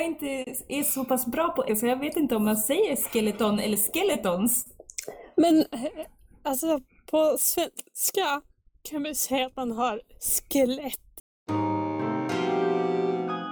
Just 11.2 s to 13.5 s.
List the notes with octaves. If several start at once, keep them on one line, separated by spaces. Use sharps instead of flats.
D#2 G#2 D#4
C3 A3 C4
B2 F3 F4 G4
G#5 D#6 F#6